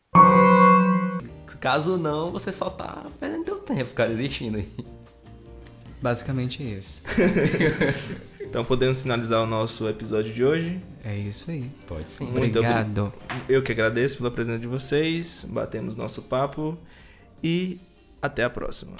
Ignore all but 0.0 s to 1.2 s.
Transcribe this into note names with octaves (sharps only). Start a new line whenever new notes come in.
F3 F#3 B4 C5 C#6